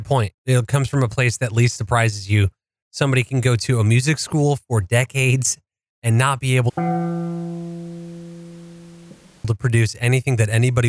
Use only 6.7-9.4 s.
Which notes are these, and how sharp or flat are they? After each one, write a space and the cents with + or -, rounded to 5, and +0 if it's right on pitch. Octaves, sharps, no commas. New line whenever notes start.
F3 -45 F#5 +0